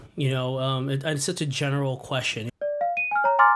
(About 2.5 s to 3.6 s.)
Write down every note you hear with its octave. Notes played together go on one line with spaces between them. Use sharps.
D5
F5
D#7
G#5 F6
C#5 A#5
G#5 A#5 C6 D6 F6 A6